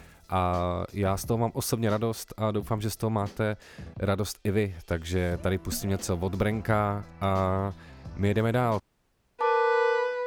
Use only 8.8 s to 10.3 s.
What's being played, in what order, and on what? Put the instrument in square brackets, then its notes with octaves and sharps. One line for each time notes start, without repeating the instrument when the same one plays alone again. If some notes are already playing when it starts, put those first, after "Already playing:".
[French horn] A#4 [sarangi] B4 [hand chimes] A5 D6